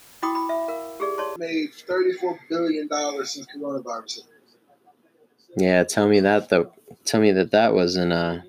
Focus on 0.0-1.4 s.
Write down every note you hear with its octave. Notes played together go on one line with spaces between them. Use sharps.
E4 F#4 G5 B5 D6 D#6
B5
E5
A#4 F5
G4 G#4 D5
C#5 D5 A5 C6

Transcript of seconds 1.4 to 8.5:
made $34 billion since coronavirus. hit. Yeah, tell me that though. Tell me that that wasn't uh,